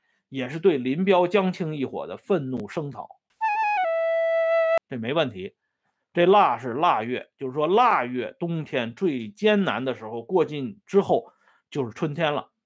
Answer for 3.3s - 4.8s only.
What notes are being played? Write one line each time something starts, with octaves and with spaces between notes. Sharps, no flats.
A5
G#5
A5
G#5
F#5
E5